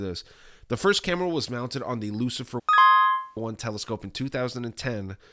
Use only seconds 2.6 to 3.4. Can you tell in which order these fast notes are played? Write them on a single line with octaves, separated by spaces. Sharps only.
D#6 G#6 C6